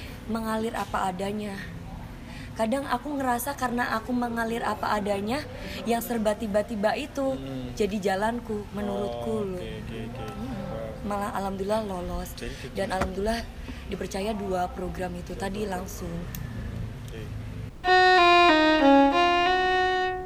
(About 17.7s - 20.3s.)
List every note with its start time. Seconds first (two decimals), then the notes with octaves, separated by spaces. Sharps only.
17.86 F#4
18.18 F4
18.49 D#4
18.82 C#4
19.14 F4
19.46 F#4